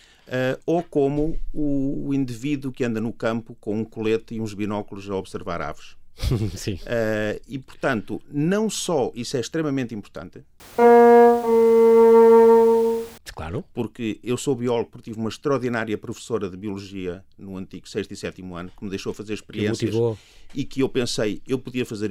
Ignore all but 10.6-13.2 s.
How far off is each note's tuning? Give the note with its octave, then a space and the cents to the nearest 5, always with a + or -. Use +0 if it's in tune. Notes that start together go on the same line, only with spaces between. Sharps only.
A#3 +25
A#3 -35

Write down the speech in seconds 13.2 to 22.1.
Claro. Porque eu sou biólogo porque tive uma extraordinária professora de biologia no antigo sexto e sétimo ano que me deixou fazer experiências que e que eu pensei eu podia fazer